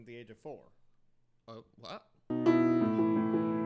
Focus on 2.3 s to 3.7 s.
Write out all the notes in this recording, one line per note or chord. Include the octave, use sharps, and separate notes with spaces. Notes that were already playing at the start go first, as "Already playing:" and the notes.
Already playing: B2 D#4
B2 E4
A2
E3
A2
E3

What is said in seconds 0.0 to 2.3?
at the age of four, Oh, what?